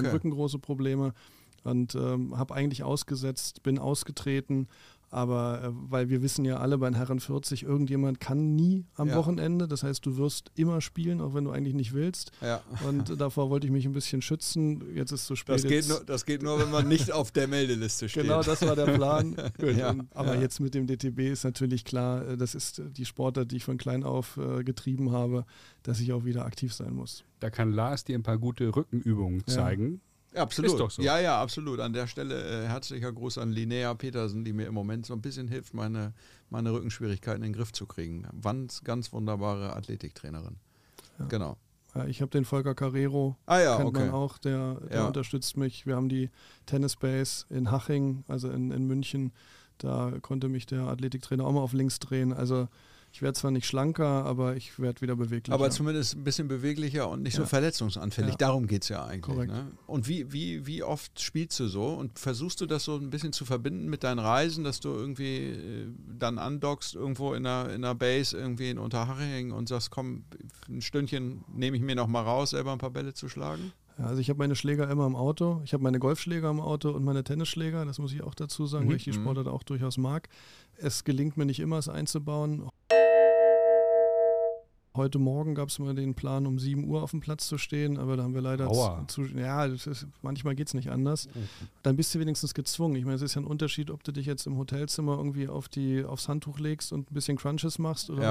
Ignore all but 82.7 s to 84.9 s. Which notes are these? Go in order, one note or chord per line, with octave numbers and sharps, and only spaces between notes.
A#4 E5